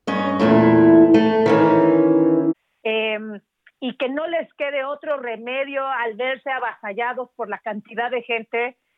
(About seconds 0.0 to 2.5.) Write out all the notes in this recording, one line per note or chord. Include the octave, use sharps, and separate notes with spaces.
G2 C#4 D#5
E2 A#2 A3 E4
A3
D#3 E3 C#4